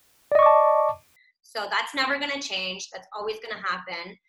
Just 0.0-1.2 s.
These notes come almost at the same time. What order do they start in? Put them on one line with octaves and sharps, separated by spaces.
D5 D#5 C#6 D6 A5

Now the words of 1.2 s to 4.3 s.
So that's never going to change. That's always going to happen.